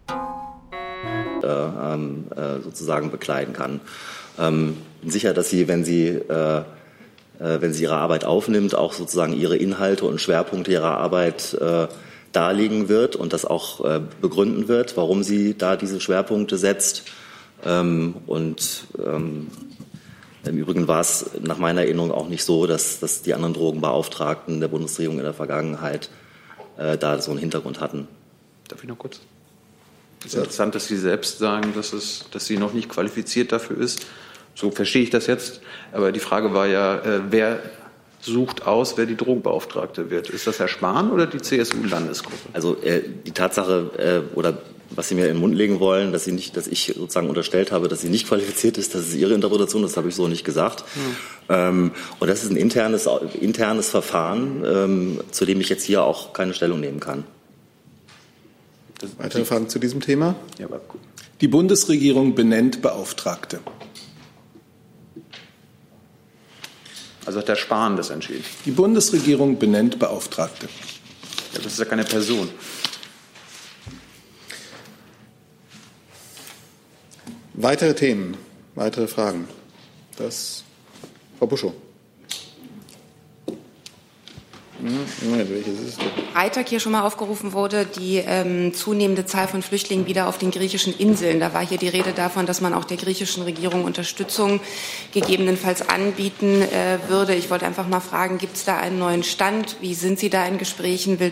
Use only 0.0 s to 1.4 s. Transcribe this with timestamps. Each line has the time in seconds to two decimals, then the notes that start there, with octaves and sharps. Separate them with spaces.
0.08 F3 B3 C4 G#5
0.72 F#3 F5
1.03 A#2 E4 F5 G#6
1.25 C#4 E4 F4 C5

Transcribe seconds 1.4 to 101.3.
äh, ähm, äh, sozusagen bekleiden kann. Ähm, sicher, dass sie, wenn sie, wenn sie ihre Arbeit aufnimmt, auch sozusagen ihre Inhalte und Schwerpunkte ihrer Arbeit darlegen wird und das auch begründen wird, warum sie da diese Schwerpunkte setzt. Ähm, und ähm, im Übrigen war es nach meiner Erinnerung auch nicht so, dass, dass die anderen Drogenbeauftragten der Bundesregierung in der Vergangenheit äh, da so einen Hintergrund hatten. Darf ich noch kurz? Es ist interessant, dass Sie selbst sagen, dass, es, dass sie noch nicht qualifiziert dafür ist. So verstehe ich das jetzt. Aber die Frage war ja, äh, wer sucht aus, wer die Drogenbeauftragte wird. Ist das Herr Spahn oder die CSU-Landesgruppe? Also äh, die Tatsache äh, oder was Sie mir in den Mund legen wollen, dass Sie nicht, dass ich sozusagen unterstellt habe, dass sie nicht qualifiziert ist, das ist Ihre Interpretation, das habe ich so nicht gesagt. Hm. Ähm, und das ist ein internes, internes Verfahren, ähm, zu dem ich jetzt hier auch keine Stellung nehmen kann. Weitere Fragen zu diesem Thema? Ja, die Bundesregierung benennt Beauftragte. Also hat der Spahn das entschieden? Die Bundesregierung benennt Beauftragte. Ja, das ist ja keine Person. Weitere Themen, weitere Fragen? Das, Frau Buschow. Freitag hier schon mal aufgerufen wurde, die ähm, zunehmende Zahl von Flüchtlingen wieder auf den griechischen Inseln. Da war hier die Rede davon, dass man auch der griechischen Regierung Unterstützung gegebenenfalls anbieten äh, würde. Ich wollte einfach mal fragen, gibt es da einen neuen Stand? Wie sind Sie da in Gesprächen? Will